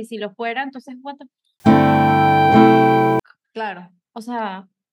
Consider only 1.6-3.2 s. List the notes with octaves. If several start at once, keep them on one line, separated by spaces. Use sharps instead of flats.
G2 D3 A3 C4 E4 G5
C3 F#3 A3 E4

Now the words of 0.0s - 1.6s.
si lo fuera, entonces, what the